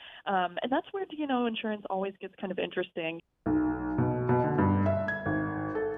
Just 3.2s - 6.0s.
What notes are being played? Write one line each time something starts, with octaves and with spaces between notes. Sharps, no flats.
B1
B2
B2
D3
G2
E5
G#6
G#1
A4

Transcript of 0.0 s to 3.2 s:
um and that's where you know insurance always gets kind of interesting.